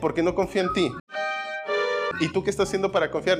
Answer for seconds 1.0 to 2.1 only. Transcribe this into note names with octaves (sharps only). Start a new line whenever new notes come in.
D#5 G5
G#4 A#4 B4 D5